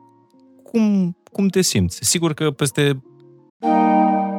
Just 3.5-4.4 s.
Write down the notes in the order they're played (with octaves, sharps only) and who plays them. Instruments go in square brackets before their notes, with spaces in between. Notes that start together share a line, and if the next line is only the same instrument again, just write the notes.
[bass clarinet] G3 [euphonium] A#3 [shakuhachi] D#4 [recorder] G5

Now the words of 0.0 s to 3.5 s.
Cum, cum te simți? Sigur că peste